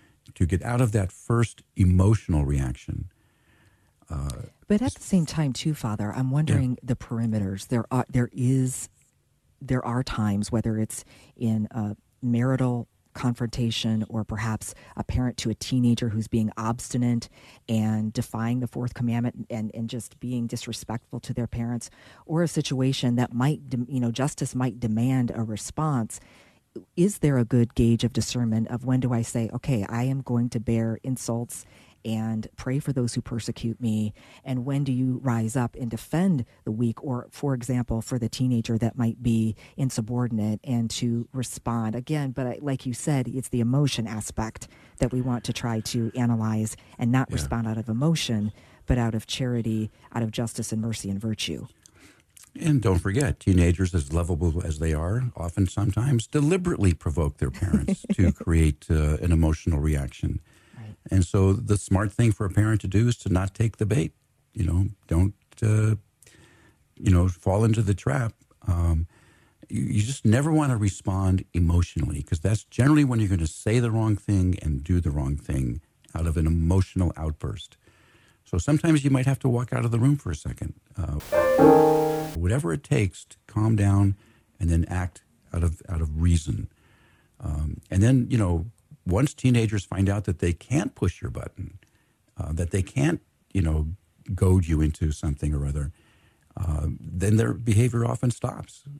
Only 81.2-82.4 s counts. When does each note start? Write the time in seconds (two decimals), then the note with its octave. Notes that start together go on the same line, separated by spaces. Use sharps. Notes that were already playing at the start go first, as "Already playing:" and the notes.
81.32 C5 D5
81.58 D#3 C#4 A4 G5